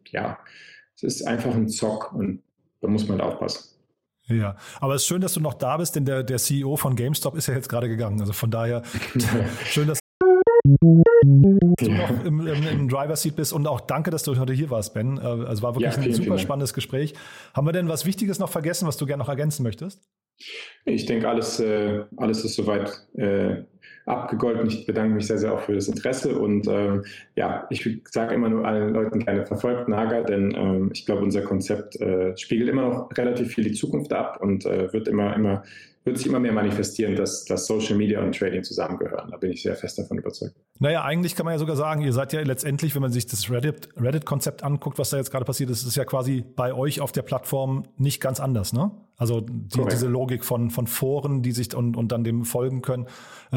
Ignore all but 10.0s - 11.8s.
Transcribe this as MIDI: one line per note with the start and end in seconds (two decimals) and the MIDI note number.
10.21 10.42 66
10.47 10.60 70
10.65 10.76 49
10.82 11.03 52
11.06 11.22 70
11.22 11.43 49
11.44 11.58 55
11.62 11.74 53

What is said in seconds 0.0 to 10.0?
ja, es ist einfach ein Zock und da muss man halt aufpassen. Ja, aber es ist schön, dass du noch da bist, denn der, der CEO von GameStop ist ja jetzt gerade gegangen. Also von daher schön, dass